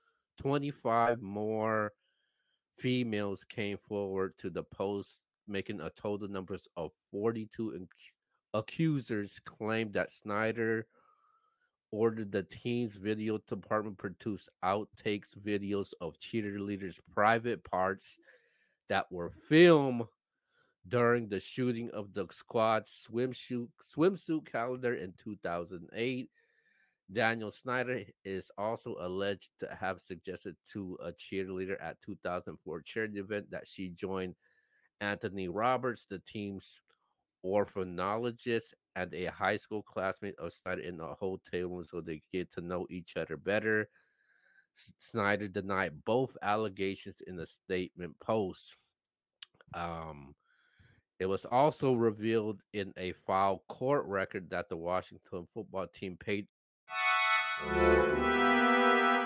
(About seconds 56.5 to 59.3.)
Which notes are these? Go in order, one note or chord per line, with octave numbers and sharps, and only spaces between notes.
E5 F#5 A5 C#6 D#6
D2 F3 G#3 F#4 A4 B4
A#3 B3 G4 B4 E5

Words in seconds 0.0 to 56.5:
25 more females came forward to the post, making a total numbers of 42 accusers claimed that Snyder ordered the team's video department produce outtakes videos of cheerleaders' private parts that were filmed during the shooting of the squad's swimsuit swimsuit calendar in 2008. Daniel Snyder is also alleged to have suggested to a cheerleader at 2004 charity event that she join Anthony Roberts, the team's orphanologist, and a high school classmate of Snyder in a hotel room so they get to know each other better. Snyder denied both allegations in a statement post. Um, it was also revealed in a file court record that the Washington football team paid